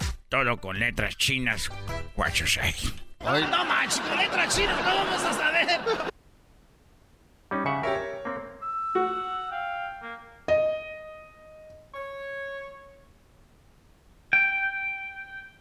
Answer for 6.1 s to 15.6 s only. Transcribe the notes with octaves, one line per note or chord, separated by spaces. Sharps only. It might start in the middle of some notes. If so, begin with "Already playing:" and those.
G3 C#4 D#4
C#3 E5 F#5 C#7
G4 A#4 C#5 E5
C#5
A#3 C4
E6
F#4 F#5
F5 G5
A#3
D#5
C#5
G5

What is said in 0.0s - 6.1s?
Todo con letras chinas. Huachusei. No manches, con letra china, no vamos a saber.